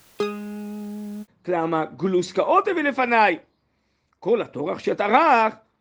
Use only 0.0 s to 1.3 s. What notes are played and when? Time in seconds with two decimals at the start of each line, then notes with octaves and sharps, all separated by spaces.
0.20 G#3 G#4 D#6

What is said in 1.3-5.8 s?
כמה גלוסקאות הביא לפניי. כל הטורח שטרח,